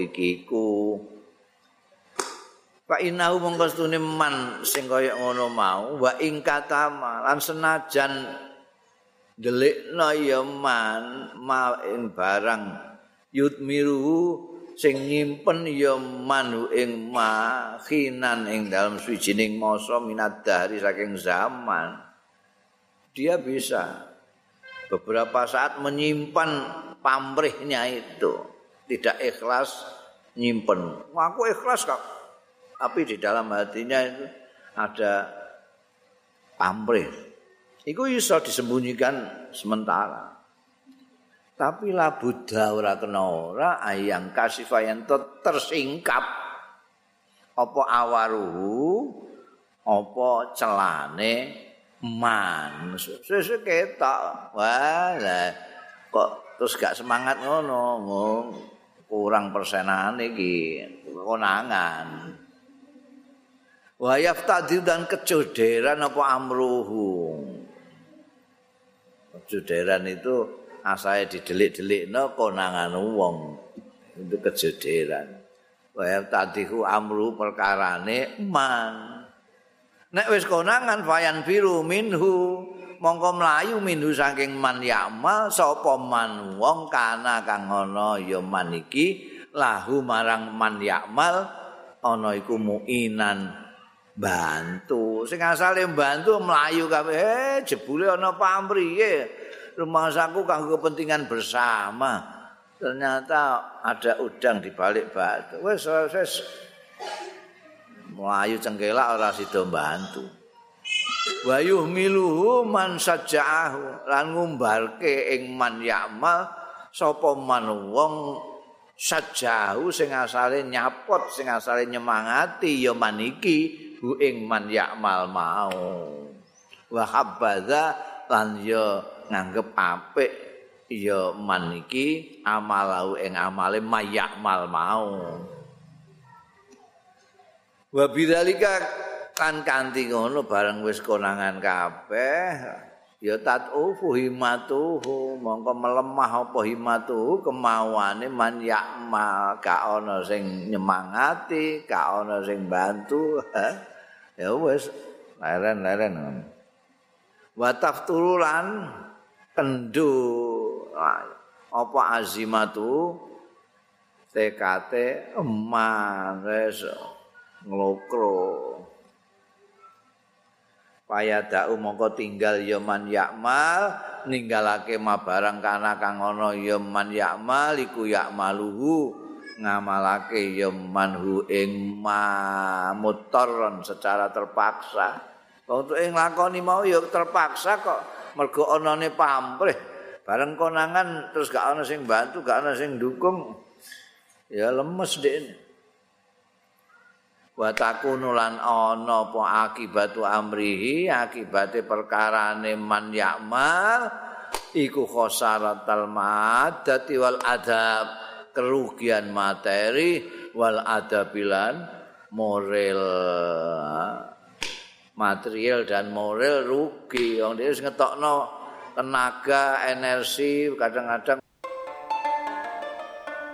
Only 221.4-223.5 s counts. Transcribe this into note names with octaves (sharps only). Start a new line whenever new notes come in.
C5
D3
A5
D4
G#3
A#3
D5
D#5
D4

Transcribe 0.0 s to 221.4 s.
iki iku. Pak Inahu mongkostune man sing kaya ngono mau wa ing katama lan senajan delikna ya man mal ing barang yutmiru sing nyimpen ya man ing ma khinan ing dalam suwijining masa minat dari saking zaman. Dia bisa beberapa saat menyimpan pamrihnya itu. Tidak ikhlas nyimpen. Aku ikhlas kok. Tapi di dalam hatinya itu ada pamrih. Itu bisa disembunyikan sementara. Tapi la buddha ora kena ora ayang kasifayan tersingkap. Apa awaruhu apa celane man sesuk ketok wah kok terus gak semangat ngono? Kurang persenan iki konangan. Wa yaftadi dan kejoderan apa amruhu? Kejoderan itu asalnya didelik-delik no konangan wong. Itu kejoderan wa yaftadihu amruhu perkarane man Nek wis konangan fayan biru minhu. Mongko mlayu minhu saking man yamal sapa man wong kana kang ana ya man iki lahu marang man yamal ana iku muinan bantu. Sing asale bantu mlayu kabeh eh, jebule ana pamriye rumah saku kanggo kepentingan bersama. Ternyata ada udang di balik batu wis wis Melayu cengkelak ora sida bantu. Wa yuhmiluhu man saja'ahu lan ngumbarke ing man ya'mal sapa man wong saja'ahu sing asale nyapot sing asale nyemangati ya maniki hu ing man ya'mal mau. Wa habbaza lan ya nganggep apik ya maniki amalau ing amale mayakmal mau. Wa bidzalika kan kanthi ngono bareng wis konangan kabeh. Ya tatu fuhimatuhu mongko melemah apa himatu kemauane man yakmal ka ana sing nyemangati ka ana sing bantu ya wis leren-leren wa tafturulan kendu apa azimatu tekate eman wis nglokro. Payadau mongko tinggal ya man yakmal ninggalake ma barang kana kang ana ya man yakmal iku yakmaluhu ngamalake ya manhu ing ma mutarron secara terpaksa. Untuk ing lakoni mau ya terpaksa kok mergo anane pamrih. Bareng konangan terus gak ana sing bantu gak ana sing dukung. Ya lemes dek wa takunu lan ana apa akibatu amrihi akibate perkarane man yakmal iku khosaratal madati wal adab kerugian materi wal adabilan moral material dan moral rugi. Wong dia ngetokno tenaga energi kadang-kadang